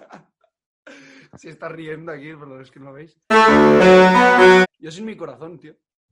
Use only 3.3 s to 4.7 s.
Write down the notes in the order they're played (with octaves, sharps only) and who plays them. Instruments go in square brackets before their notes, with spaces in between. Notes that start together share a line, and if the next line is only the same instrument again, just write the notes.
[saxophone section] A3
D2
F#3
B3
F#3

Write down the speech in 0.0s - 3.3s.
Se está riendo aquí, perdón, es que no lo veis.